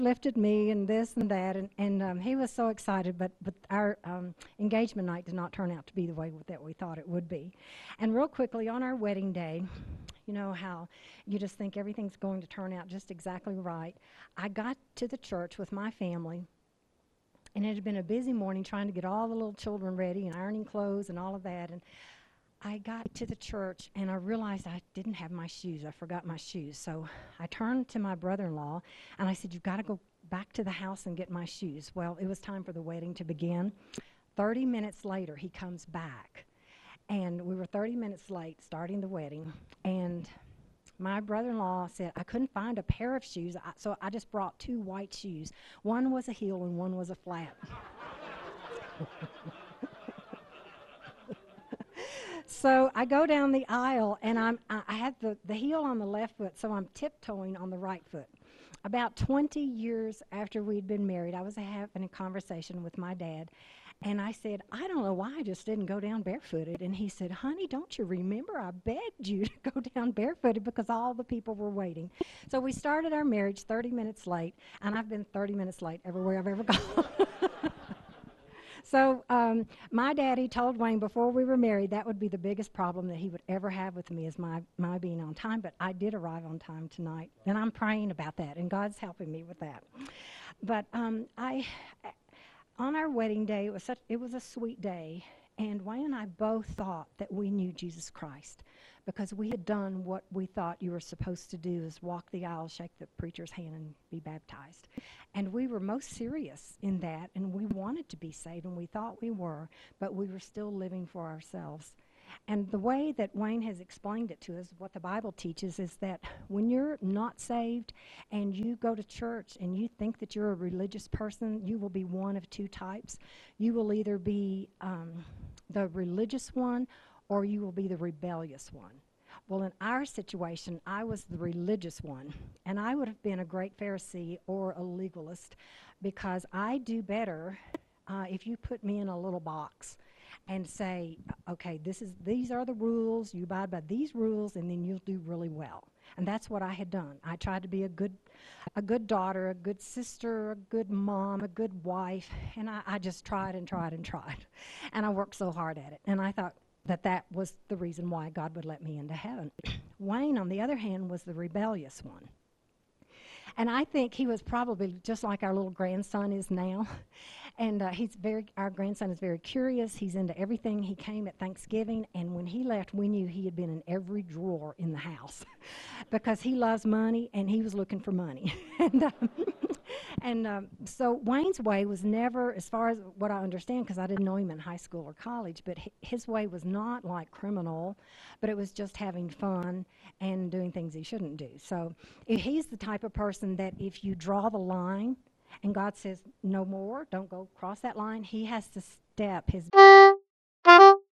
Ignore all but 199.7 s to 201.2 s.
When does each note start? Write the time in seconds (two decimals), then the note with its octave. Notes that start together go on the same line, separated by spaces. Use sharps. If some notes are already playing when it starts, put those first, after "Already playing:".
199.76 G4
200.68 F4
200.78 G4